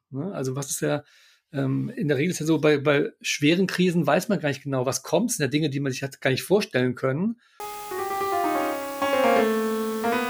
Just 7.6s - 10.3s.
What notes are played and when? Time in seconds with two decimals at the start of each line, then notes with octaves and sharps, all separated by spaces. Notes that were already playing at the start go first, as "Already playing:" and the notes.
Already playing: G#4
7.91 F#4
7.99 G4
8.10 G4
8.21 G4
8.32 F4
8.44 D#4
8.55 C#4
9.02 C#4
9.13 C4
9.24 A#3
9.36 A3
10.04 A#3
10.12 B3